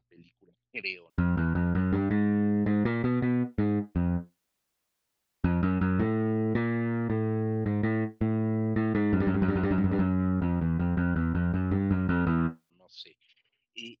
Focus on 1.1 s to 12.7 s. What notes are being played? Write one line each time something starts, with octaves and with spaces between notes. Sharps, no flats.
F2
E2
F2
F#2
G2
G#2
G#2
A#2
B2
B2
G#2
F2
F2
F#2
F#2
A2
A#2
A2
G#2
A2
A2
A2
G#2
F#2
G2
F#2
G2
F#2
G2
F#2
G2
F#2
G2
F#2
G2
F#2
F2
E2
F2
F2
E2
F2
F#2
G2
F#2
F2
E2